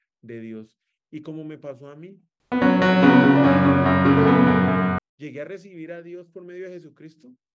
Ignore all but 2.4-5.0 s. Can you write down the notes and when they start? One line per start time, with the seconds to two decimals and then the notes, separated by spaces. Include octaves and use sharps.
2.52 B3
2.62 F#3 C#4
2.82 F#3
3.03 C#3 B3
3.24 C#3
3.35 D4
3.44 F#2 C#4
3.65 C#3
3.86 F#2
4.05 C#3
4.17 A3
4.26 F#2 B3
4.47 F#2
4.68 F#2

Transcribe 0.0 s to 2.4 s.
de Dios. Y como me pasó a mí,